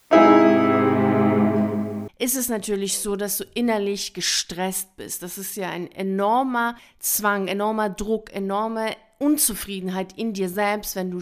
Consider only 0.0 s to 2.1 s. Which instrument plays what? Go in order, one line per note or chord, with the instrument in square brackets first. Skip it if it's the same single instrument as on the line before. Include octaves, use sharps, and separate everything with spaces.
[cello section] G#2 C3 [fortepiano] D#4 E4 G#4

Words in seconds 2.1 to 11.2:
ist es natürlich so, dass du innerlich gestresst bist. Das ist ja ein enormer Zwang, enormer Druck, enorme Unzufriedenheit in dir selbst, wenn du